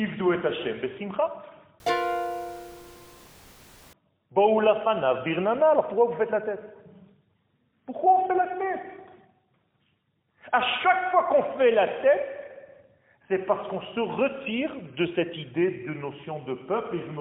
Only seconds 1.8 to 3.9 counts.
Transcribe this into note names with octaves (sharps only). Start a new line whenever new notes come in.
F4 A#4 B4 F5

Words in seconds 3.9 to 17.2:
Baoulafana, birnana, alors pourquoi vous faites la tête? Pourquoi on fait la tête? À chaque fois qu'on fait la tête, c'est parce qu'on se retire de cette idée de notion de peuple et je me